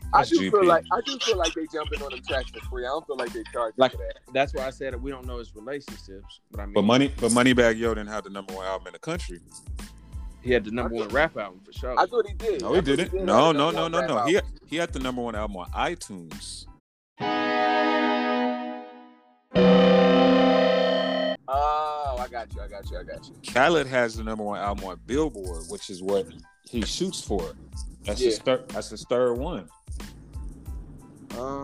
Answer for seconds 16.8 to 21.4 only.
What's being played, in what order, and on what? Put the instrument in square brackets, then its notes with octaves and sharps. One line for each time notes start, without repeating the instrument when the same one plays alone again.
[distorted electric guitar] B3 F#5 [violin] D#4 [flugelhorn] G#4
[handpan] F#3 F#4 [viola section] C4 [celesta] B4 [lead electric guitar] D5 D#5